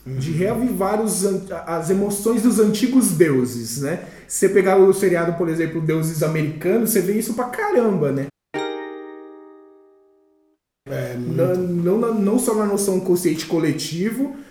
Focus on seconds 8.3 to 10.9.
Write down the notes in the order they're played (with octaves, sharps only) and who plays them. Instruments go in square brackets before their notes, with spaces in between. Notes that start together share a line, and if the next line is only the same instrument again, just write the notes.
[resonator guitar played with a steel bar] D#4 G4 G#4 [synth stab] A#4 A#6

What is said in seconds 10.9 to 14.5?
É, não, não, na- não só na noção consciente coletivo,